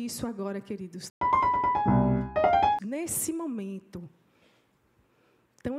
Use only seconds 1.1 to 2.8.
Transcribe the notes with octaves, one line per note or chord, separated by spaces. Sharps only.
B5
C6
B5
B5
B5
G#5
C2 B2 G3
D#5
F5
G5
G#5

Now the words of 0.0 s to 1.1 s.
isso agora, queridos.